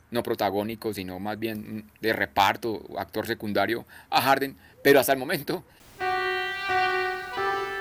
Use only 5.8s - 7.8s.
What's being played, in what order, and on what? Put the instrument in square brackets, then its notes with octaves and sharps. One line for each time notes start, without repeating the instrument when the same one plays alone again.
[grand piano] F#4 [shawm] G4
[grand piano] F#4
[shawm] B4
[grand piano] G4 [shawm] A4